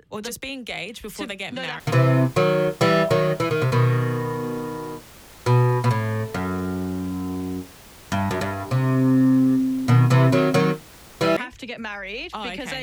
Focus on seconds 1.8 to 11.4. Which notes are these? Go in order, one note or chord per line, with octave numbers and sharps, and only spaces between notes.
D#3
C3 E3
D#3 F#3
E3 G3
D#3 F#3
E3
D#3
C3
B2 D#3
B2
B2
A2
F#2
G2
F#2
G2
C3
B2 D#3
C3 E3
D#3 F#3
D#3 F#3
E3 G3